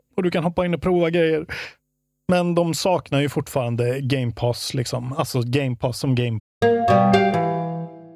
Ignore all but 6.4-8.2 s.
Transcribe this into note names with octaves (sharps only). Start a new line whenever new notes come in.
A#3
B2 G3
G4 F5
E3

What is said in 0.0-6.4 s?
och du kan hoppa in och prova grejer. Men de saknar ju fortfarande Game Pass, liksom. alltså Game Pass som Game